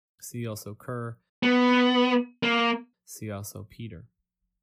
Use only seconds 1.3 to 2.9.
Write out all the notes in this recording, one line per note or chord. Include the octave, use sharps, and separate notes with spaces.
B3
A#3